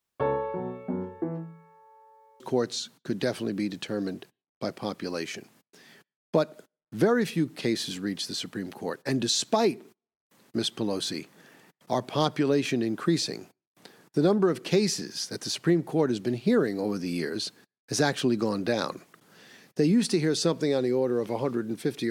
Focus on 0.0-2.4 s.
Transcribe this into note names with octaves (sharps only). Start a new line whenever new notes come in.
C#2 A4 C#5
B2 F#3
F#2
E3